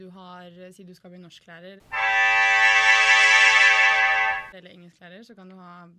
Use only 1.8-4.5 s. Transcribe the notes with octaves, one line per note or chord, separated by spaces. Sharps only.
A4 C#5 D#5 G5 A5 B5